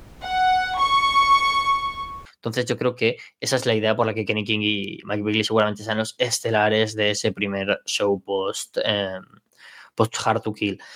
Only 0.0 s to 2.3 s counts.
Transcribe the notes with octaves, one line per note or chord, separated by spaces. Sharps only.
F#5
C#6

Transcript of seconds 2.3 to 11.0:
Entonces yo creo que esa es la idea por la que Kenny King y Mike Bailey seguramente sean los estelares de ese primer show post. Em, post Hard to Kill.